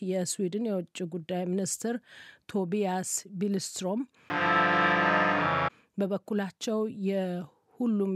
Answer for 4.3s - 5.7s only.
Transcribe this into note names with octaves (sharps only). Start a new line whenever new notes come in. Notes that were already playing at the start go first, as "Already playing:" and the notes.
Already playing: G2 D3 F3
E4
E4
D#4
F2 C#3 E3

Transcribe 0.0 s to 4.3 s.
የስዊድን የውጭ ጉዳይ ሚኒስትር ቶቢያስ ቢልስትሮም